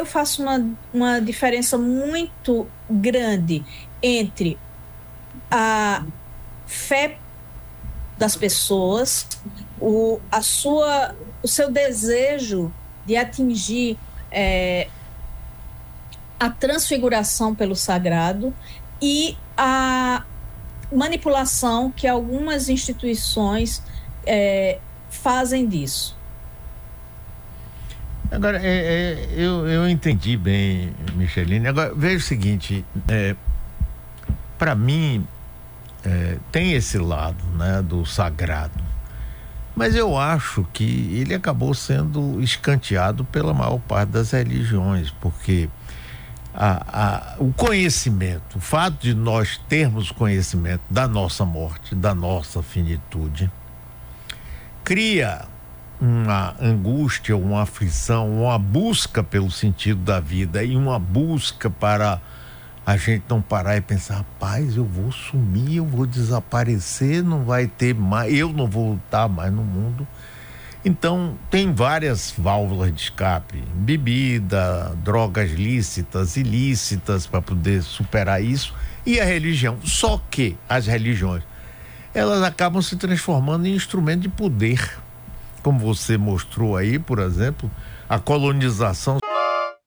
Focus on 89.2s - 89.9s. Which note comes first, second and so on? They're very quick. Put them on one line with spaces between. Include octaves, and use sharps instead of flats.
G#4 D#5 F4 D5 F5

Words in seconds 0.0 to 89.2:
faço uma, uma diferença muito grande entre a fé das pessoas, o, a sua, o seu desejo de atingir é, a transfiguração pelo sagrado e a manipulação que algumas instituições é, fazem disso. Agora, é, é, eu, eu entendi bem, Micheline. Agora, veja o seguinte: é, para mim, é, tem esse lado né, do sagrado, mas eu acho que ele acabou sendo escanteado pela maior parte das religiões, porque a, a, o conhecimento, o fato de nós termos conhecimento da nossa morte, da nossa finitude, cria uma angústia, uma aflição, uma busca pelo sentido da vida e uma busca para a gente não parar e pensar, rapaz, eu vou sumir, eu vou desaparecer, não vai ter mais, eu não vou estar mais no mundo. Então, tem várias válvulas de escape: bebida, drogas lícitas, ilícitas, para poder superar isso, e a religião. Só que as religiões, elas acabam se transformando em instrumento de poder. Como você mostrou aí, por exemplo, a colonização,